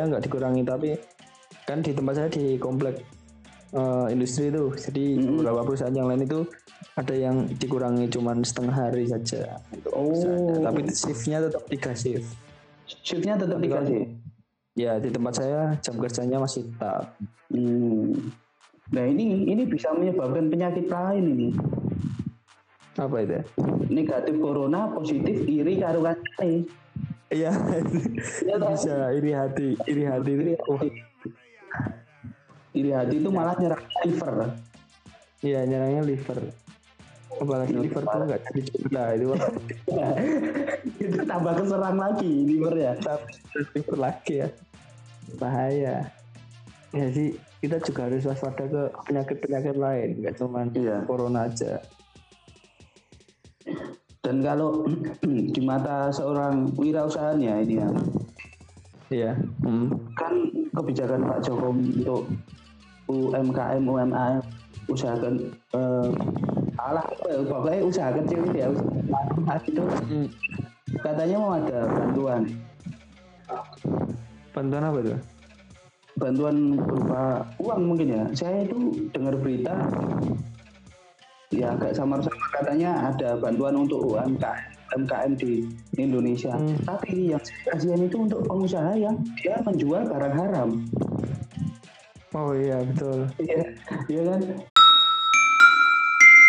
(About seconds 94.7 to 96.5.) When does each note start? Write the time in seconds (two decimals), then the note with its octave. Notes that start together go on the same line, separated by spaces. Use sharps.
94.76 E6
95.34 D7
95.60 F6
96.21 C7